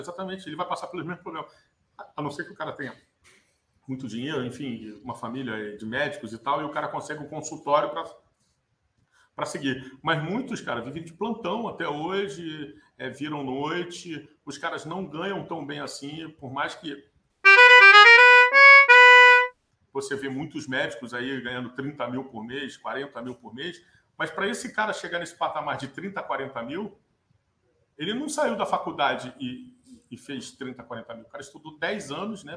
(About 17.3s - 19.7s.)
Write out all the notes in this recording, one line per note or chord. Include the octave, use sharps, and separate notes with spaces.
G4
B4
B4
G4
G#4
A#4
B4
C#5
B4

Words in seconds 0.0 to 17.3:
exatamente, ele vai passar pelos mesmos problemas. A não ser que o cara tenha muito dinheiro, enfim, uma família de médicos e tal, e o cara consegue um consultório para para seguir. Mas muitos, cara, vivem de plantão até hoje, é, viram noite, os caras não ganham tão bem assim, por mais que